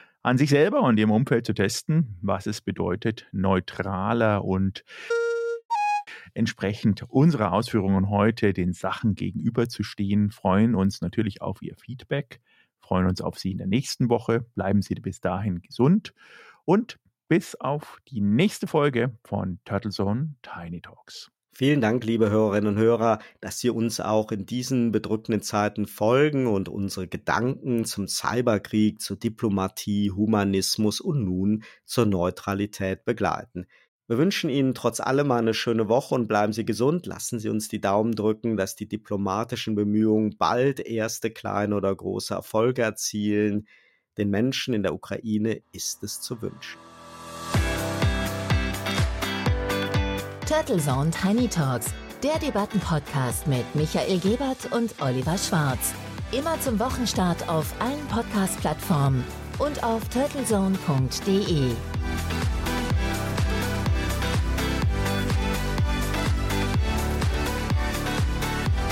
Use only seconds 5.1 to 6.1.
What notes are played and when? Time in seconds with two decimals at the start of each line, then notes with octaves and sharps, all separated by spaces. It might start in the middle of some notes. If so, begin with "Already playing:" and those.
Already playing: A#4
5.70 A#5
5.75 G#5